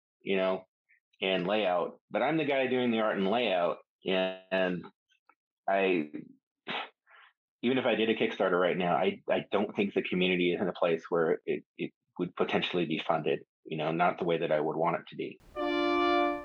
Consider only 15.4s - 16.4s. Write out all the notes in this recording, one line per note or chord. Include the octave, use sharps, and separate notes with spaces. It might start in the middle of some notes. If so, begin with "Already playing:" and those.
D4 F4 D5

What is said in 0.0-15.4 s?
you know, and layout. But I'm the guy doing the art and layout, and I even if I did a Kickstarter right now, I, I don't think the community is in a place where it, it would potentially be funded, you know, not the way that I would want it to be.